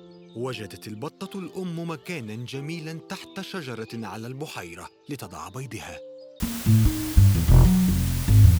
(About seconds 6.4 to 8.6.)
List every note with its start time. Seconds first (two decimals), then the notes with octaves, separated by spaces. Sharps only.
6.42 A#3
6.66 A2
6.85 D#4
7.17 G2
7.35 E2
7.48 E1
7.65 F#3
7.88 F1
8.28 G#1
8.44 E2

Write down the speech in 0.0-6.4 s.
وجدت البطة الأم مكانا جميلا تحت شجرة على البحيرة لتضع بيضها.